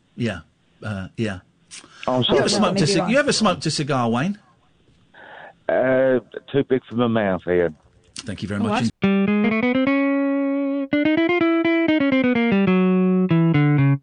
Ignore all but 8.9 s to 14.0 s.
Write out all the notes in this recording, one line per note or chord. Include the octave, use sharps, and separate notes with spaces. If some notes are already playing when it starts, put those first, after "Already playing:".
G3
G#3
A#3
A3
B3
C4
C#4
D4
D#4
E4
F4
E4
E4
D#4
C#4
C4
B3
A#3
G3
F#3
E3
D3
C#3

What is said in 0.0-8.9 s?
Yeah, uh, yeah. I'm You ever, smoked a, maybe you ever smoked a cigar, Wayne? Uh, too big for my mouth, Iain. Thank you very Oh, much I indeed.